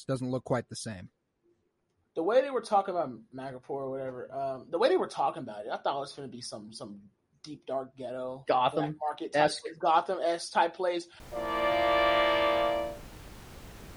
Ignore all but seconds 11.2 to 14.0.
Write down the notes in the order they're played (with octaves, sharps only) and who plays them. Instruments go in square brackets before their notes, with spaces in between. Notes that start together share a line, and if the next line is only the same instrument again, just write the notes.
[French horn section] A#2 F3 A#3 E4 D5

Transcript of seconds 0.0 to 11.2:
Doesn't look quite the same. the way they were talking about Magapur or whatever, um, the way they were talking about it, I thought it was going to be some some deep dark ghetto Gotham market type esque. Gotham s type place.